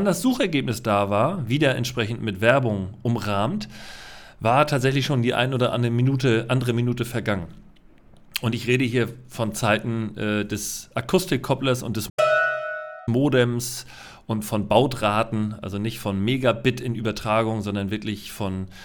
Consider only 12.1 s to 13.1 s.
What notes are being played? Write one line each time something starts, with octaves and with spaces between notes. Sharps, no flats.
D#5 E5 F#5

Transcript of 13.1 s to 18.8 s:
Modems und von Bautraten, also nicht von Megabit in Übertragung, sondern wirklich von